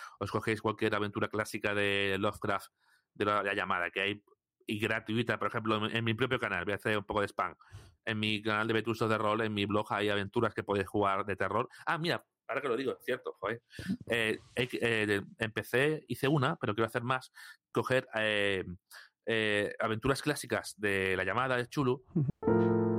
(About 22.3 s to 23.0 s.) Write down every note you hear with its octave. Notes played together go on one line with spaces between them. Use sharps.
A4
A2 F3 A#4
A4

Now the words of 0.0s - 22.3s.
os cogéis cualquier aventura clásica de Lovecraft, de la, llamada, que hay y gratuita, por ejemplo, en, mi propio canal, voy a hacer un poco de spam. En mi canal de Vetustos de Rol, en mi blog hay aventuras que podéis jugar de terror. Ah, mira, ahora que lo digo, es cierto, joder. Eh, eh, empecé, hice una, pero quiero hacer más. Coger eh, aventuras clásicas de la llamada de Chulu